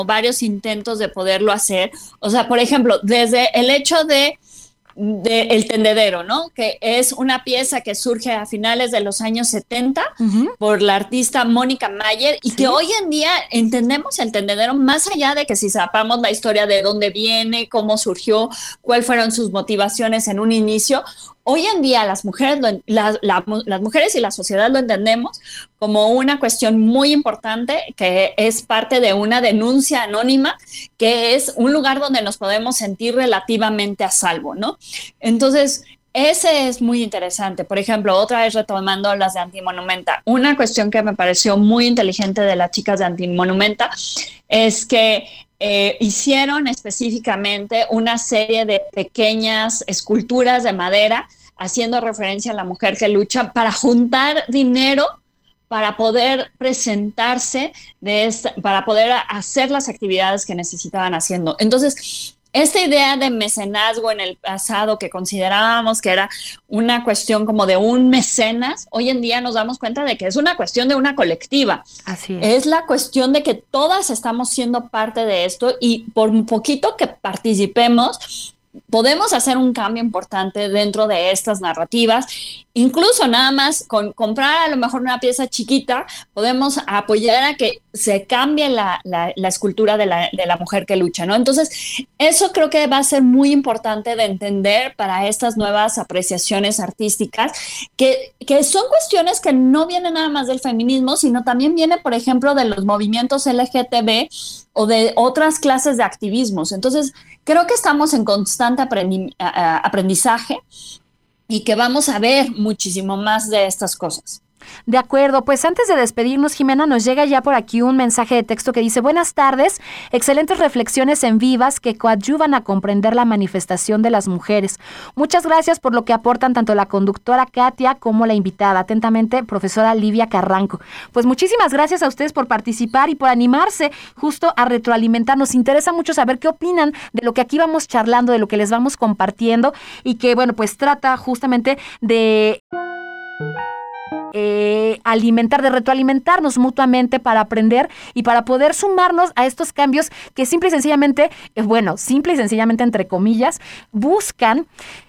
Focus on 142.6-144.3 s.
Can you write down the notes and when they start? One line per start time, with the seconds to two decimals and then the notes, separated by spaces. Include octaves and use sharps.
142.73 F4 F#5
143.40 D#3 A4
143.54 B4 G#5 A#5
143.93 G5
144.12 D#4 G#5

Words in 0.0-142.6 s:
varios intentos de poderlo hacer. O sea, por ejemplo, desde el hecho de de El Tendedero, ¿no? Que es una pieza que surge a finales de los años 70 por la artista Mónica Mayer y que hoy en día entendemos el Tendedero más allá de que si sepamos la historia de dónde viene, cómo surgió, cuáles fueron sus motivaciones en un inicio. Hoy en día las mujeres, las mujeres y la sociedad lo entendemos como una cuestión muy importante que es parte de una denuncia anónima, que es un lugar donde nos podemos sentir relativamente a salvo, ¿no? Entonces, ese es muy interesante. Por ejemplo, otra vez retomando las de Antimonumenta, una cuestión que me pareció muy inteligente de las chicas de Antimonumenta es que eh, hicieron específicamente una serie de pequeñas esculturas de madera haciendo referencia a la mujer que lucha para juntar dinero para poder presentarse, de para poder hacer las actividades que necesitaban haciendo. Entonces, esta idea de mecenazgo en el pasado que considerábamos que era una cuestión como de un mecenas, hoy en día nos damos cuenta de que es una cuestión de una colectiva. Así es. Es la cuestión de que todas estamos siendo parte de esto y por un poquito que participemos, podemos hacer un cambio importante dentro de estas narrativas. Incluso nada más con comprar a lo mejor una pieza chiquita, podemos apoyar a que se cambie la, escultura de la, mujer que lucha, ¿no? Entonces, eso creo que va a ser muy importante de entender para estas nuevas apreciaciones artísticas, que, son cuestiones que no vienen nada más del feminismo, sino también viene, por ejemplo, de los movimientos LGTB o de otras clases de activismos. Entonces, creo que estamos en constante aprendizaje y que vamos a ver muchísimo más de estas cosas. De acuerdo, pues antes de despedirnos, Jimena, nos llega ya por aquí un mensaje de texto que dice, buenas tardes, excelentes reflexiones en vivas que coadyuvan a comprender la manifestación de las mujeres. Muchas gracias por lo que aportan tanto la conductora Katia como la invitada. Atentamente, profesora Livia Carranco. Pues muchísimas gracias a ustedes por participar y por animarse justo a retroalimentar. Nos interesa mucho saber qué opinan de lo que aquí vamos charlando, de lo que les vamos compartiendo y que, bueno, pues trata justamente de